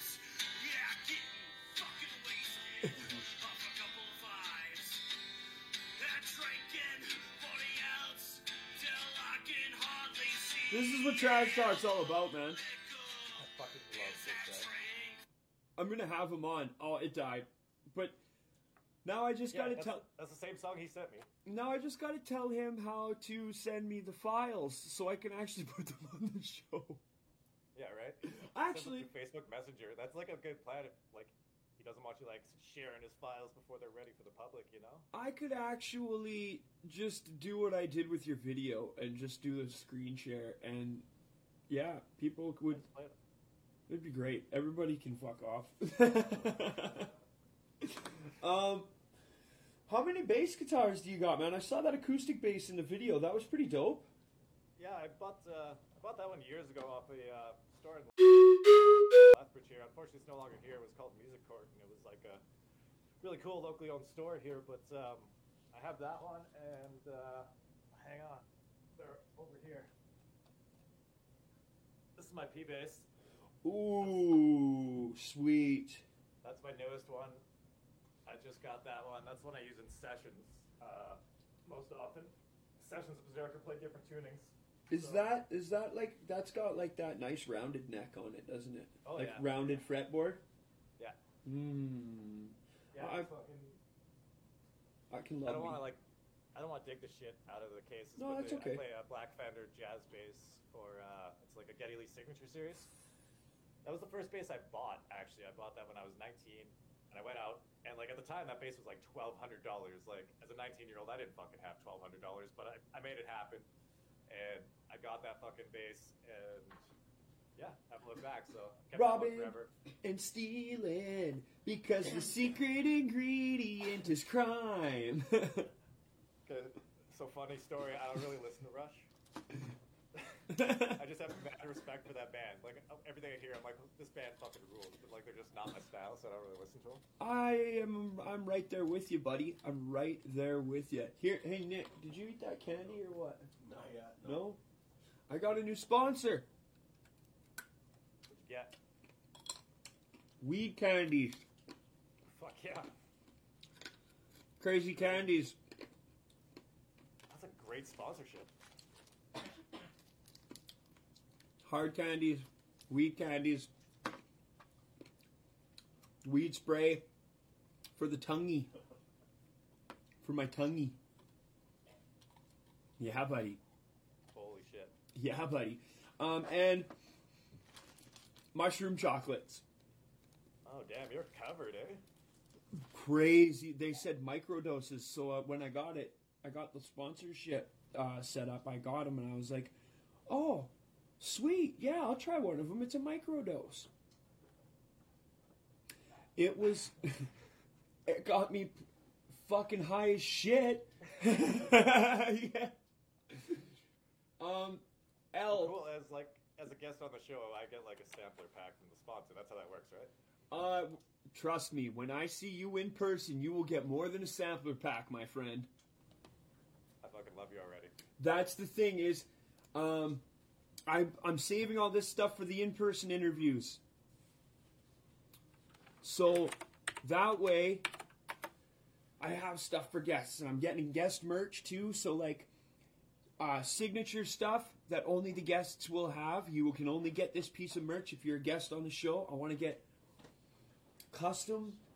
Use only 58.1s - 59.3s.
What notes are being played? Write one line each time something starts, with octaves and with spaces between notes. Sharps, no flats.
F#4
G#4
B4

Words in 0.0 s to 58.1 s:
What trash talk's all about, man. I fucking love this guy. I'm gonna have him on. Oh, it died, but now I just Yeah, gotta that's, tell. that's the same song he sent me. Now I just gotta tell him how to send me the files so I can actually put them on the show. Yeah, right. Actually- Send it through Facebook Messenger. That's like a good plan. If like doesn't want you like sharing his files before they're ready for the public, you know. I could actually just do what I did with your video and just do the screen share, and yeah, people would. It'd be great. Everybody can fuck off. um, how many bass guitars do you got, man? I saw that acoustic bass in the video. That was pretty dope. Yeah, I bought uh, I bought that one years ago off a uh, store in